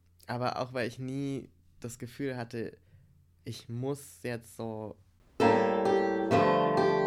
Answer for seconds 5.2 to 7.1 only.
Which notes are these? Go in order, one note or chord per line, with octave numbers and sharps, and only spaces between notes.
A2 G3 A#3 A4
G4
G2 D3 F3 A3 F4
G4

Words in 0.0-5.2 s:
aber auch weil ich nie das Gefühl hatte, ich muss jetzt so